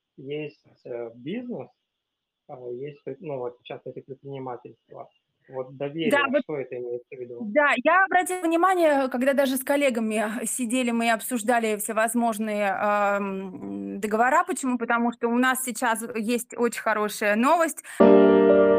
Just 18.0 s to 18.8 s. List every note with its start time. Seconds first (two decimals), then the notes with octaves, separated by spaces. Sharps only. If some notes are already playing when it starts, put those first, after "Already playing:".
Already playing: G3 A#3 D4 E5
18.10 G4
18.29 A#4
18.50 D5